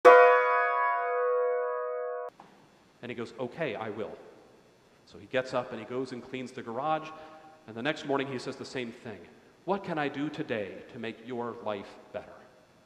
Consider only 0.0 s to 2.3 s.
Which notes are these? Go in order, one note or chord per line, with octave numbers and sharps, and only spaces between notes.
B4 C#5 D#5 F5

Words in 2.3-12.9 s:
And he goes, Okay, I will. So he gets up and he goes and cleans the garage. And the next morning he says the same thing What can I do today to make your life better?